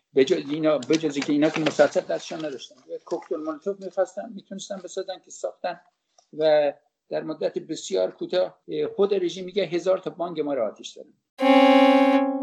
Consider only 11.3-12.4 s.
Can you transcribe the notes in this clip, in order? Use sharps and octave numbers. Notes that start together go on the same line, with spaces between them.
C4 C#4